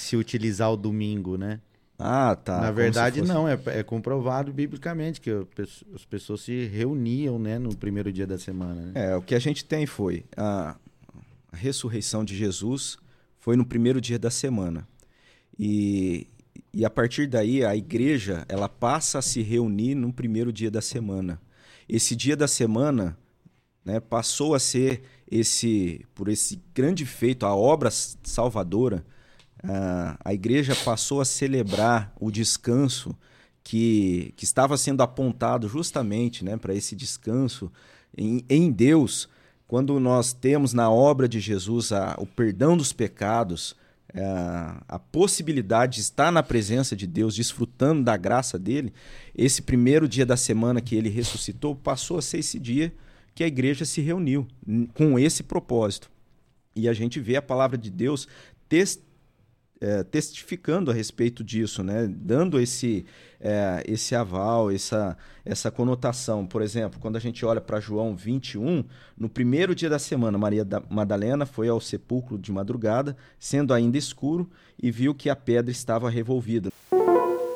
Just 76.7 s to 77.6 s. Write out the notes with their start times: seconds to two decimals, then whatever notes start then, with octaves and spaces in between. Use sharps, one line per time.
76.92 F#4
77.00 A4
77.08 F4
77.15 B4